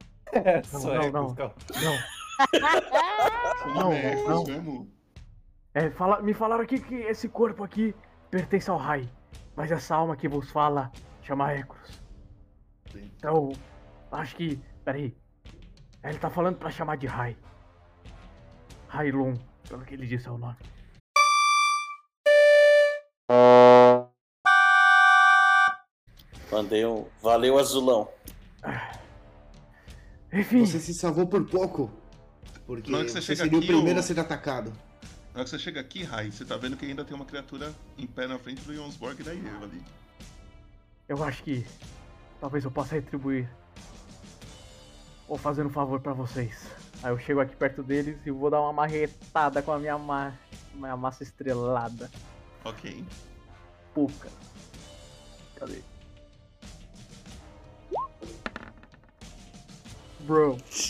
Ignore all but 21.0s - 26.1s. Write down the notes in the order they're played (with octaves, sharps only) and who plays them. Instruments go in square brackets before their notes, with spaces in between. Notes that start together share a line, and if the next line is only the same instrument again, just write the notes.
[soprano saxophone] D6
D5
[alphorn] B2
[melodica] F#5 G5 D6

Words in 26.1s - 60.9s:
Mandei um. Valeu, azulão. Enfim. Você se salvou por pouco. Porque que você você chega seria o aqui, primeiro o- a ser atacado. Na hora que você chega aqui, Rai, você tá vendo que ainda tem uma criatura em pé na frente do Jonsborg e da Eva ali. Eu acho que talvez eu possa retribuir. Ou fazer um favor pra vocês. Aí eu chego aqui perto deles e vou dar uma marretada com a minha, ma minha massa estrelada. Ok. Puca. Cadê? Bro.